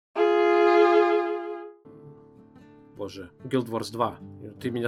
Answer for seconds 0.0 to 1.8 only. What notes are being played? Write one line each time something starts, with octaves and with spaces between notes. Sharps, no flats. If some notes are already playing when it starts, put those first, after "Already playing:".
F4 G#4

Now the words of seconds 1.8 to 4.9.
Боже, Guild Wars 2. Ты меня...